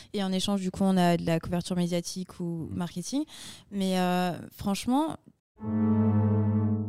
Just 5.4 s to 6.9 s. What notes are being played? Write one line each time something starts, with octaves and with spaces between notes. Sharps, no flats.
G#2 A3